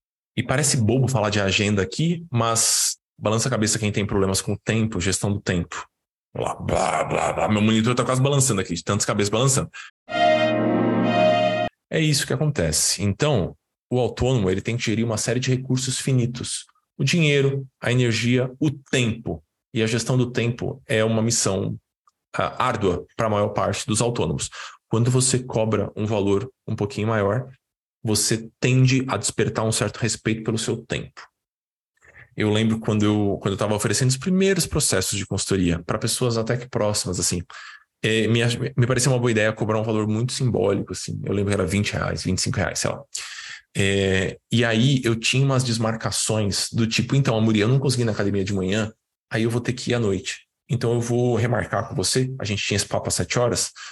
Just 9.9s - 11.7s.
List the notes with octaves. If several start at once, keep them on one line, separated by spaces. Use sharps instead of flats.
A#2 F#3 A3 C4 D#4 D#5 F5
D#5 F5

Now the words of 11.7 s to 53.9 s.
É isso que acontece. Então, o autônomo ele tem que gerir uma série de recursos finitos. O dinheiro, a energia, o tempo. E a gestão do tempo é uma missão uh, árdua para a maior parte dos autônomos. Quando você cobra um valor um pouquinho maior, você tende a despertar um certo respeito pelo seu tempo. Eu lembro quando eu quando estava oferecendo os primeiros processos de consultoria para pessoas até que próximas, assim, é, me, me parecia uma boa ideia cobrar um valor muito simbólico, assim. Eu lembro que era 20 reais, 25 reais, sei lá. É, e aí eu tinha umas desmarcações do tipo, então, Amuri, eu não consegui na academia de manhã, aí eu vou ter que ir à noite. Então eu vou remarcar com você. A gente tinha esse papo às 7 horas,